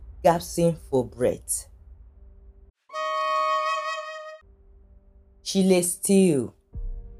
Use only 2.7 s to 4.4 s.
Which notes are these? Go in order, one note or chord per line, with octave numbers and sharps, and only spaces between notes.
D#5 C#6